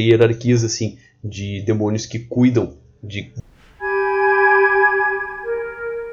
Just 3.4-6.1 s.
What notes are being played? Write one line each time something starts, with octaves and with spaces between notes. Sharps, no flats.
G4 G#5 B5 G#6
A#4